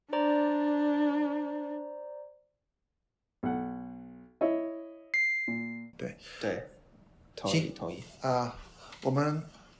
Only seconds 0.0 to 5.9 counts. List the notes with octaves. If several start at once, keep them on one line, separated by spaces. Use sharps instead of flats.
D4 C5 D5 A#5
B1 F#5
E4 C#5 D#5
C7
A#2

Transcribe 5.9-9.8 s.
对对，同意同意啊。我们